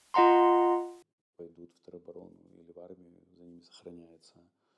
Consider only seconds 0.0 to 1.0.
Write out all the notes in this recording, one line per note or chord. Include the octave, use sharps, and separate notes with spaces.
F4 D#5 F#5 A#5 C6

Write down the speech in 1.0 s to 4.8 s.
пойдут в тероборону или в армию, за ними сохраняется